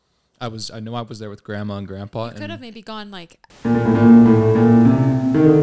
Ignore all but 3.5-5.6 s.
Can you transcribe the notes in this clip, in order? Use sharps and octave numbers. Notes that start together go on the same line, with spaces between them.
A#2
A#2
A2
A#2
A2
A#2
C3
D#3
D3